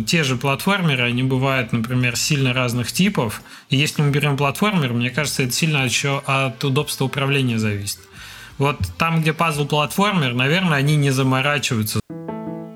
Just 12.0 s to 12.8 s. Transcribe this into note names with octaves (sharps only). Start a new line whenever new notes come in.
E3
A3
E3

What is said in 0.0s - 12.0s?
те же платформеры, они бывают, например, сильно разных типов. И если мы берем платформер, мне кажется, это сильно еще от удобства управления зависит. Вот там, где пазл-платформер, наверное, они не заморачиваются